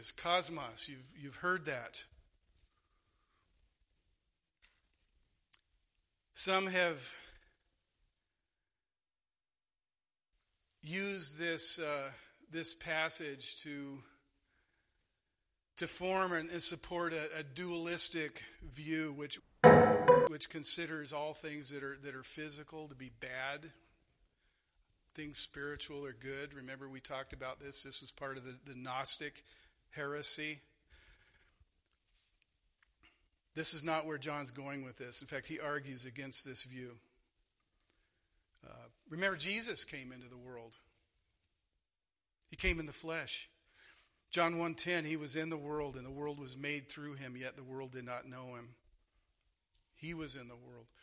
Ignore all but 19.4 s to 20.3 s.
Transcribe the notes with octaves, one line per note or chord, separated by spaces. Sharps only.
G#2 E3 G#3 B3 B4
B4